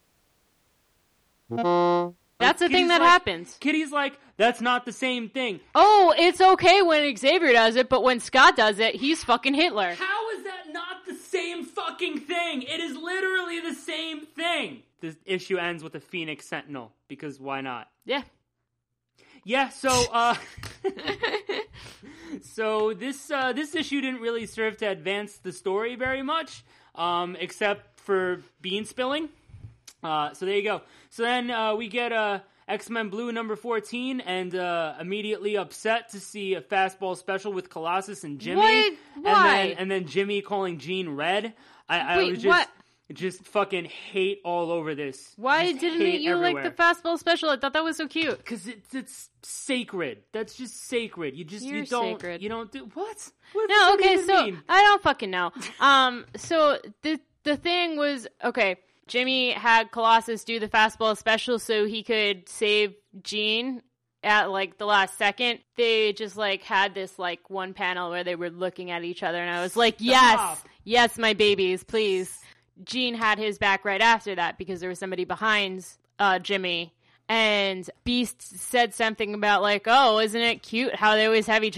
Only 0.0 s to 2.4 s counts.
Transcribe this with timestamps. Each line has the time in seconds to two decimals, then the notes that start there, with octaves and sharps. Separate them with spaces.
1.51 A#2
1.57 A#3
1.63 F3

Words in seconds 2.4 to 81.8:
That's the thing that like- happens. Kitty's like, that's not the same thing. Oh, it's okay when Xavier does it, but when Scott does it, he's fucking Hitler. How is that not the same fucking thing? It is literally the same thing. The issue ends with a Phoenix Sentinel, because why not? Yeah. Yeah, so uh So this uh this issue didn't really serve to advance the story very much, um, except for bean spilling. Uh so there you go. So then uh we get uh X-Men Blue number 14 and uh immediately upset to see a fastball special with Colossus and Jimmy. What? And Why? then and then Jimmy calling Jean red. I, I Wait, was just what? Just fucking hate all over this. Why Just didn't you everywhere. like the fastball special? I thought that was so cute. Because it's it's sacred. That's just sacred. You just You're you don't sacred. you don't do what? what No, do okay, so mean? I don't fucking know. Um, so the the thing was okay. Jimmy had Colossus do the fastball special so he could save Jean at like the last second. They just like had this like one panel where they were looking at each other, and I was like, yes, yes, my babies, please. Jean had his back right after that because there was somebody behind uh, Jimmy. And Beast said something about like, oh, isn't it cute how they always have each